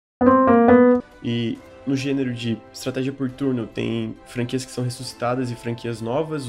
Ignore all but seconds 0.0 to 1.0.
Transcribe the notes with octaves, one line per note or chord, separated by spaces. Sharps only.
B3
C4
A#3
B3